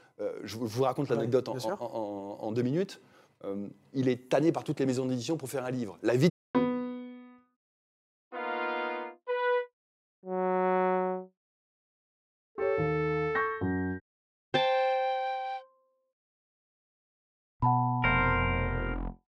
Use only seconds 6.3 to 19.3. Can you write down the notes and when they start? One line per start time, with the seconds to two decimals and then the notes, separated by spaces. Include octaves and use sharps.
6.55 B3
8.34 A#3 B3 D#4 F4
9.28 B4
10.26 F#3
12.58 G4 A4 C#5
12.78 D#2
13.35 C#6 G6 A#6
13.61 F#2
14.54 C5 G5 A5
17.62 B2 F#5 A5 B5
18.04 F1 A#4 C5